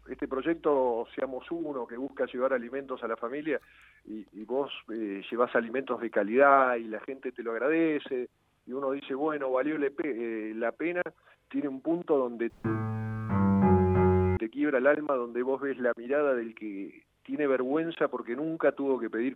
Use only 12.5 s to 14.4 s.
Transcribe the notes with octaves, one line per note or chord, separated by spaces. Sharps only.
A2
G2
F#2
F#2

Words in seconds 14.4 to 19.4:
te quiebra el alma, donde vos ves la mirada del que tiene vergüenza porque nunca tuvo que pedir